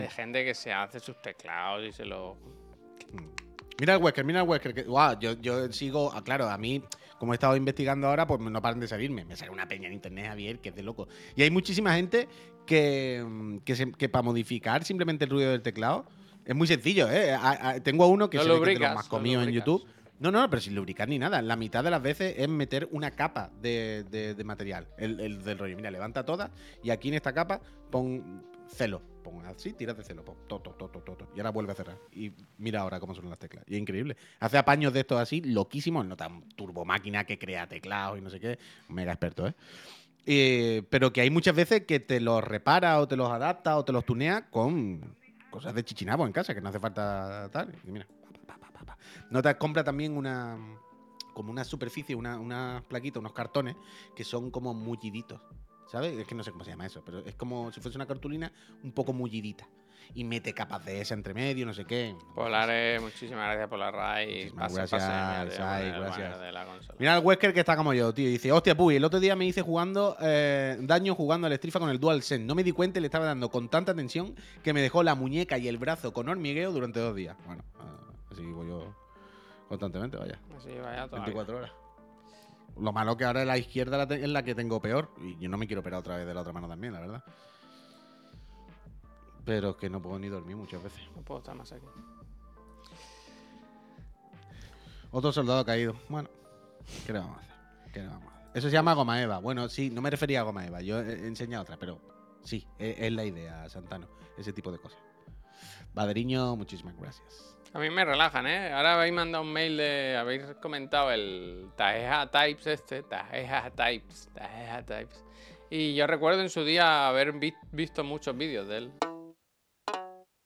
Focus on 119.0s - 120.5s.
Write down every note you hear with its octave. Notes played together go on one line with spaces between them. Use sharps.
E3
G#3
F#3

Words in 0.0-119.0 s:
de gente que se hace sus teclados y se lo... Mira el Wesker, mira el Wesker. Que, guau, yo, yo sigo, ah, claro, a mí, como he estado investigando ahora, pues no paran de salirme. Me sale una peña en internet, Javier, que es de loco. Y hay muchísima gente que, mm, que, se- que para modificar simplemente el ruido del teclado es muy sencillo, ¿eh? A- a- tengo a uno que se ve que es de lubricas, los más comidos en lubricas. YouTube. No, no, pero sin lubricar ni nada. La mitad de las veces es meter una capa de, de- de material, el, el del rollo. Mira, levanta todas y aquí en esta capa pon celo. Pon así, tiras de celo. Pon, to, to, to, y ahora vuelve a cerrar. Y mira ahora cómo son las teclas. Y es increíble. Hace apaños de estos así, loquísimos. No tan turbomáquina que crea teclados y no sé qué. Mega experto, ¿eh? Eh, pero que hay muchas veces que te los repara o te los adapta o te los tunea con cosas de chichinabo en casa, que no hace falta tal. Y mira, pa, pa. No te compra también una como una superficie, una, una plaquita, unos cartones que son como mulliditos. ¿Sabes? Es que no sé cómo se llama eso, pero es como si fuese una cartulina un poco mullidita. Y mete capas de esa entre medio, no sé qué. Polares, muchísimas gracias por la RAI. Muchísimas Pase, pase, gracias, mira, te voy a Sai, poner el gracias. de la consola. Mira el Wesker que está como yo, tío. Dice, hostia, puy, el otro día me hice jugando eh, daño jugando al Strifa con el DualSense. No me di cuenta y le estaba dando con tanta tensión que me dejó la muñeca y el brazo con hormigueo durante dos días. Bueno, ah, así voy yo constantemente, vaya. Así vaya toda la 24 horas. Lo malo que ahora la izquierda es la que tengo peor. Y yo no me quiero operar otra vez de la otra mano también, la verdad. Pero es que no puedo ni dormir muchas veces. No puedo estar más aquí. Otro soldado caído. Bueno, ¿qué le vamos a hacer? ¿Qué le vamos a hacer? Eso se llama goma eva. Bueno, sí, no me refería a goma eva. Yo he enseñado otra, pero sí, es, es la idea, Santano. Ese tipo de cosas. Baderiño, muchísimas gracias. A mí me relajan, ¿eh? Ahora habéis mandado un mail de. Habéis comentado el Tajeja Types este. Tajeja Types. Tajeja Types. Y yo recuerdo en su día haber vi- visto muchos vídeos de él.